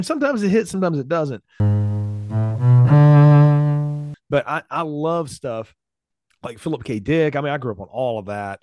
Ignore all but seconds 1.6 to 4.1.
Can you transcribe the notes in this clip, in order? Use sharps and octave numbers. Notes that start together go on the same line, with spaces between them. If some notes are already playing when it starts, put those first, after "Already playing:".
Already playing: G#2
A2
B2
D3